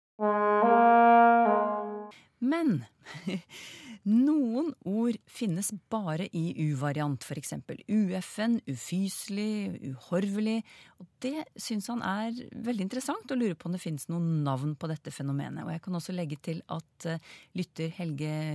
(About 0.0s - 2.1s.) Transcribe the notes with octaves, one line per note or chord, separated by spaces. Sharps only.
G#3
A#3
G#3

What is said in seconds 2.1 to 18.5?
Men noen ord finnes bare i U-variant, eksempel ueffen, ufyselig, uhorvelig. Og det syns han er veldig interessant, og lurer på om det finnes noen navn på dette fenomenet. Og jeg kan også legge til at eh, lytter Helge